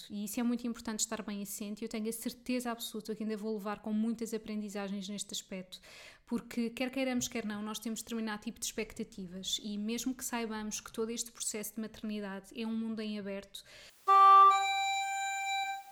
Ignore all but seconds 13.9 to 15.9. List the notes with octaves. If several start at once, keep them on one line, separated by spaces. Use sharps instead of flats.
G4
G5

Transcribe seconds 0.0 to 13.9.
E isso é muito importante estar bem assente e eu tenho a certeza absoluta que ainda vou levar com muitas aprendizagens neste aspecto, porque quer queiramos, quer não, nós temos determinado tipo de expectativas. E mesmo que saibamos que todo este processo de maternidade é um mundo em aberto,